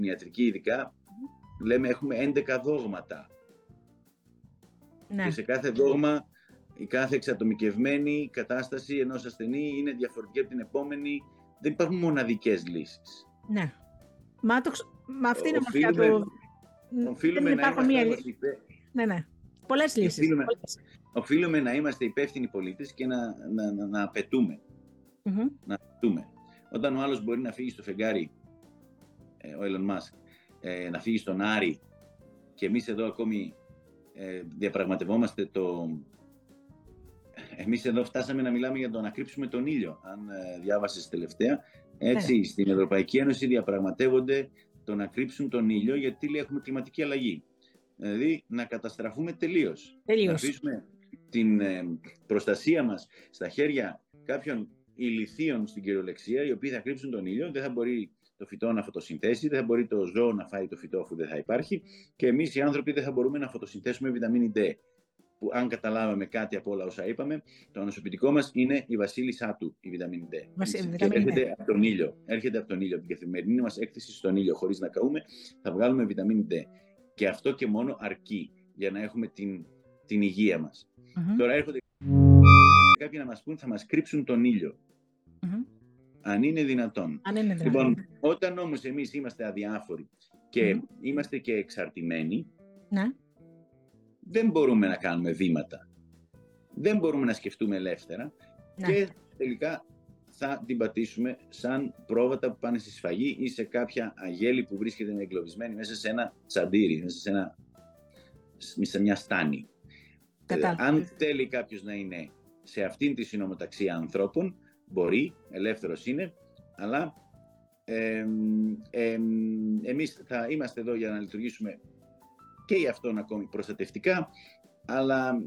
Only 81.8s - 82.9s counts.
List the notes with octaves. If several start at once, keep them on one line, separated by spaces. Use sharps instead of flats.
F#2 C#3
D6 D#6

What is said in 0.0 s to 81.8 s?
ιατρική ειδικά, λέμε έχουμε 11 δόγματα. Ναι. Και σε κάθε δόγμα η κάθε εξατομικευμένη κατάσταση ενός ασθενή είναι διαφορετική από την επόμενη. Δεν υπάρχουν μοναδικές λύσεις. Ναι. Μα, το, μα αυτή είναι οφείλουμε, το... Οφείλουμε να είμαστε μία... Ναι, ναι. Πολλές λύσεις. Οφείλουμε, οφείλουμε να είμαστε υπεύθυνοι πολίτες και να, να, να, να απαιτούμε. Mm-hmm. Να απαιτούμε. Όταν ο άλλος μπορεί να φύγει στο φεγγάρι, ε, ο Elon Musk, ε, να φύγει στον Άρη και εμείς εδώ ακόμη ε, διαπραγματευόμαστε το... Εμείς εδώ φτάσαμε να μιλάμε για το να κρύψουμε τον ήλιο, αν ε, διάβασες τελευταία. Έτσι, ναι. στην Ευρωπαϊκή Ένωση διαπραγματεύονται το να κρύψουν τον ήλιο γιατί λέει έχουμε κλιματική αλλαγή. Δηλαδή να καταστραφούμε τελείως. τελείως. Να αφήσουμε την ε, προστασία μας στα χέρια κάποιων ηλιθίων στην κυριολεξία, οι οποίοι θα κρύψουν τον ήλιο, δεν θα μπορεί το φυτό να φωτοσυνθέσει, δεν θα μπορεί το ζώο να φάει το φυτό αφού δεν θα υπάρχει και εμείς οι άνθρωποι δεν θα μπορούμε να φωτοσυνθέσουμε βιταμίνη D που αν καταλάβαμε κάτι από όλα όσα είπαμε, το ανοσοποιητικό μας είναι η βασίλισσά του, η βιταμίνη D. Βασίλη, και έρχεται από τον ήλιο. Έρχεται από τον ήλιο. Από την καθημερινή μας έκθεση στον ήλιο, χωρίς να καούμε, θα βγάλουμε βιταμίνη D. Και αυτό και μόνο αρκεί για να έχουμε την, την υγεία μας. Τώρα έρχονται